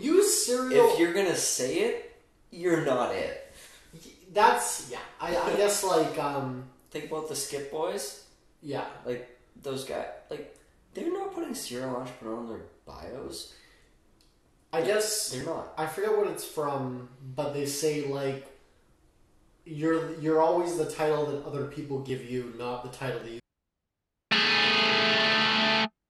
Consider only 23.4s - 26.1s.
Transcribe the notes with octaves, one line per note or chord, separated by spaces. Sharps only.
A3 G#4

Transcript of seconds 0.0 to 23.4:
Use serial. If you're gonna say it, you're not it. That's yeah. I, I guess like um Think about the Skip Boys. yeah. Like those guys. Like they're not putting serial entrepreneur on their bios. I guess They're not. I forget what it's from, but they say like you're you're always the title that other people give you, not the title that you